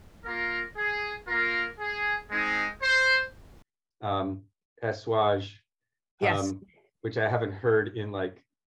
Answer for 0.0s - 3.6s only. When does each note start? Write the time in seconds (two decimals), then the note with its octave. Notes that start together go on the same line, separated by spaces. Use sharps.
0.25 A#3 F4 A#4
0.77 G#4
1.28 A#3 F4 A#4
1.79 G#4
2.30 G#3 C4 D#4 G#4
2.82 C5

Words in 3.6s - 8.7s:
um, assuage, yes. um, which I haven't heard in like